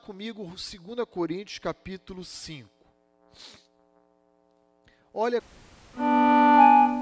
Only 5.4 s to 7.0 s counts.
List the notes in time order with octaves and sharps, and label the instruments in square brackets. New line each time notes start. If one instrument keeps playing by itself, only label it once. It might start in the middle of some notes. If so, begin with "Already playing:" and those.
[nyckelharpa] B3 D4
[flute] G#5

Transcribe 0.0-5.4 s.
comigo 2 Coríntios capítulo 5. Olha